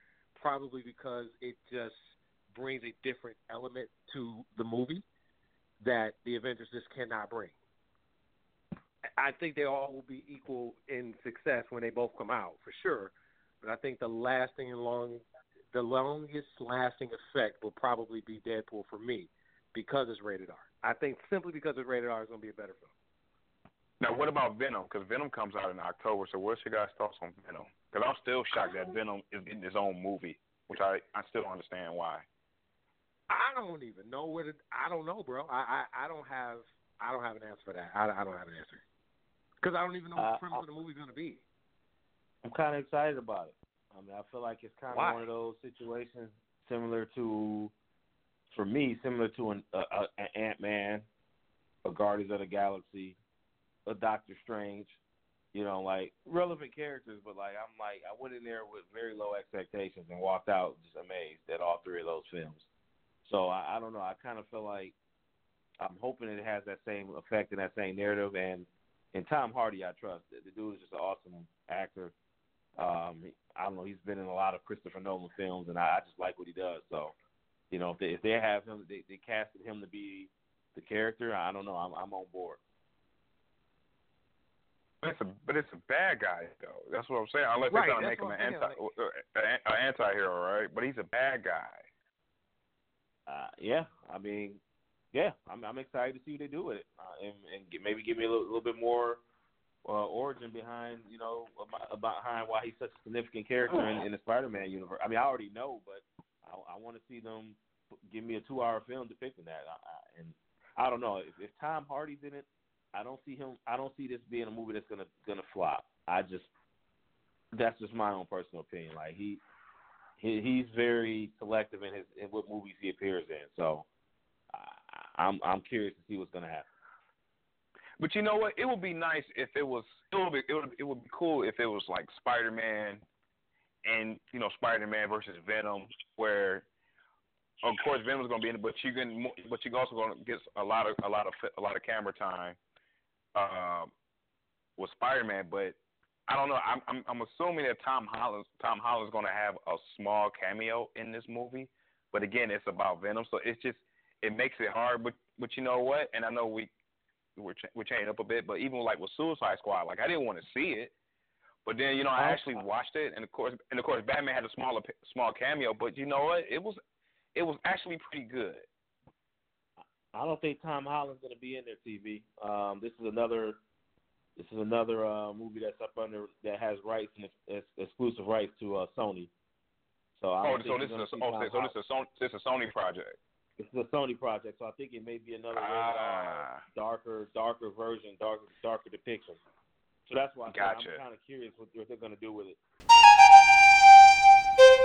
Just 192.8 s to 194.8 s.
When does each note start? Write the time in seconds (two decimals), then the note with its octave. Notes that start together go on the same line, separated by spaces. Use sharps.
192.89 A#5
193.04 G#5
193.18 G5
193.31 G5
194.58 C5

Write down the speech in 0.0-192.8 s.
probably because it just brings a different element to the movie that the Avengers just cannot bring. I think they all will be equal in success when they both come out for sure, but I think the lasting and long, the longest lasting effect will probably be Deadpool for me because it's rated R. I think simply because it's rated R is going to be a better film. Now, what about Venom? Because Venom comes out in October. So, what's your guys' thoughts on Venom? Because I'm still shocked that Venom is getting his own movie, which I I still don't understand why. I don't even know what it. I don't know, bro. I I, I don't have I don't have an answer for that. I, I don't have an answer because I don't even know what Uh, the premise of the movie's going to be. I'm kind of excited about it. I mean, I feel like it's kind of one of those situations similar to, for me, similar to an uh, uh, an Ant Man, a Guardians of the Galaxy, a Doctor Strange. You know, like relevant characters, but like I'm like I went in there with very low expectations and walked out just amazed at all three of those films. So I, I don't know. I kind of feel like I'm hoping it has that same effect and that same narrative. And and Tom Hardy, I trust. The, the dude is just an awesome actor. Um, I don't know. He's been in a lot of Christopher Nolan films, and I, I just like what he does. So, you know, if they, if they have him, they, they casted him to be the character. I don't know. I'm I'm on board. But it's a but it's a bad guy though. That's what I'm saying. Unless Right, they're trying to make him an anti saying, uh, an anti-hero, right? But he's a bad guy. Uh, yeah, I mean, yeah, I'm I'm excited to see what they do with it, uh, and and get, maybe give me a little, little bit more uh, origin behind you know about, about behind why he's such a significant character in, in the Spider-Man universe. I mean, I already know, but I, I want to see them give me a two-hour film depicting that. I, I, and I don't know if, if Tom Hardy's in it. I don't see him. I don't see this being a movie that's gonna gonna flop. I just that's just my own personal opinion. Like he, he he's very selective in his in what movies he appears in. So I'm I'm curious to see what's gonna happen. But you know what? It would be nice if it was. It would be. It would. It would be cool if it was like Spider Man, and you know Spider Man versus Venom, where of course Venom's going to be in it, but you can. But you're also going to get a lot of a lot of a lot of camera time um, with Spider Man. But I don't know. I'm I'm, I'm assuming that Tom Holland Tom Holland's going to have a small cameo in this movie. But again, it's about Venom, so it's just it makes it hard. But but you know what? And I know we we're ch- we're changing up a bit, but even like with Suicide Squad, like I didn't want to see it, but then you know I actually watched it, and of course and of course Batman had a smaller small cameo, but you know what? It was it was actually pretty good. I don't think Tom Holland's going to be in there. TV. Um, this is another. This is another uh, movie that's up under that has rights and ex- exclusive rights to uh, Sony. So I oh, don't so this is a, oh, so this is a Sony, this is a Sony project. This is a Sony project, so I think it may be another rated Ah. R, darker, darker version, darker, darker depiction. So that's why Gotcha. I'm kind of curious what, what they're going to do with it.